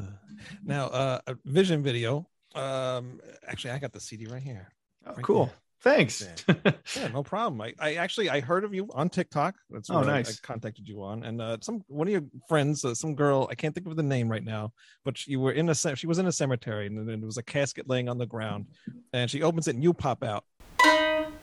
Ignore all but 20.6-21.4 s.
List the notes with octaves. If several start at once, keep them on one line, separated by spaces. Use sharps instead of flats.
D#4 B5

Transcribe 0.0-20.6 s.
now, uh, a vision video. Um, actually, I got the CD right here. oh, Right cool. Thanks. Yeah, no problem. I, I actually I heard of you on TikTok. That's Oh, where I- nice. I, contacted you on, and uh, some one of your friends, uh, some girl, I can't think of the name right now, but you were in a she was in a cemetery, and then there was a casket laying on the ground, and she opens it, and you pop out.